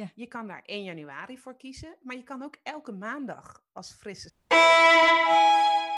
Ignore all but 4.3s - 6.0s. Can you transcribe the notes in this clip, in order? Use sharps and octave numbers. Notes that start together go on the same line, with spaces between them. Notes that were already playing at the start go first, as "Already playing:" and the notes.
E4
G#5